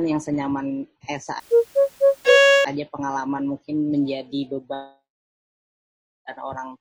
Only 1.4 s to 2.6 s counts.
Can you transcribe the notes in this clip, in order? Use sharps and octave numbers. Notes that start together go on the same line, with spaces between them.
A#4
C#5
C#5
B4 C#5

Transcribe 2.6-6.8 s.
aja pengalaman mungkin menjadi beban orang